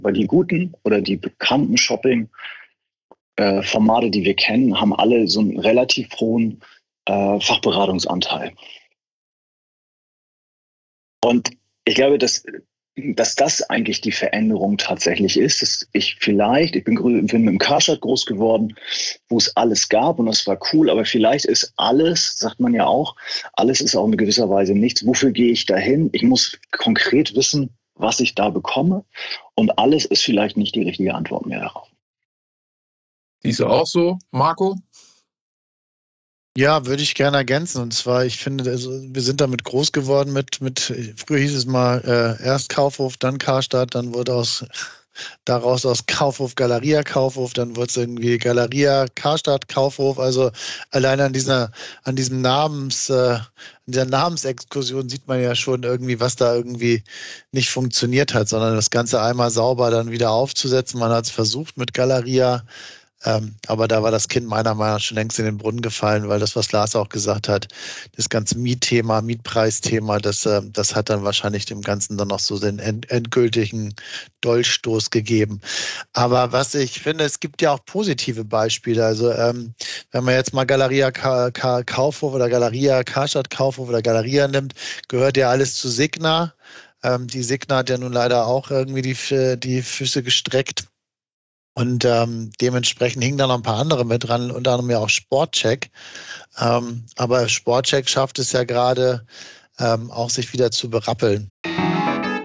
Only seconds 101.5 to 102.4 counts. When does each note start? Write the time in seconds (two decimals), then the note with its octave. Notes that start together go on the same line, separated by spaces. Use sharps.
101.65 F3 E4 D#5
101.78 E3 F#3 C#4 D4
101.93 G#3 C#4 G#5 E6
102.07 B3 D4 E4 C#5 D5
102.24 G3 B3 G#4 A4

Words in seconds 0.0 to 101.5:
Weil die guten oder die bekannten Shopping-Formate, äh, die wir kennen, haben alle so einen relativ hohen äh, Fachberatungsanteil. Und ich glaube, dass, dass das eigentlich die Veränderung tatsächlich ist. Dass ich vielleicht, ich bin, bin mit dem Karstadt groß geworden, wo es alles gab und das war cool, aber vielleicht ist alles, sagt man ja auch, alles ist auch in gewisser Weise nichts. Wofür gehe ich dahin? Ich muss konkret wissen, was ich da bekomme und alles ist vielleicht nicht die richtige Antwort mehr darauf. Siehst du auch so, Marco? Ja, würde ich gerne ergänzen. Und zwar, ich finde, also, wir sind damit groß geworden mit, mit früher hieß es mal äh, erst Kaufhof, dann Karstadt, dann wurde aus daraus aus Kaufhof Galeria Kaufhof, dann wurde es irgendwie Galeria Karstadt Kaufhof. Also allein an dieser, an diesem Namens, äh, an dieser Namensexkursion sieht man ja schon irgendwie, was da irgendwie nicht funktioniert hat, sondern das Ganze einmal sauber dann wieder aufzusetzen. Man hat es versucht mit Galeria Ähm, aber da war das Kind meiner Meinung nach schon längst in den Brunnen gefallen, weil das, was Lars auch gesagt hat, das ganze Mietthema, Mietpreisthema, das, äh, das hat dann wahrscheinlich dem Ganzen dann noch so den end endgültigen Dolchstoß gegeben. Aber was ich finde, es gibt ja auch positive Beispiele. Also ähm, wenn man jetzt mal Galeria Ka Ka Kaufhof oder Galeria Karstadt Kaufhof oder Galeria nimmt, gehört ja alles zu Signa. Ähm, die Signa hat ja nun leider auch irgendwie die, die Füße gestreckt. Und ähm, dementsprechend hingen da noch ein paar andere mit dran, unter anderem ja auch Sportcheck. Ähm, aber Sportcheck schafft es ja gerade ähm, auch sich wieder zu berappeln.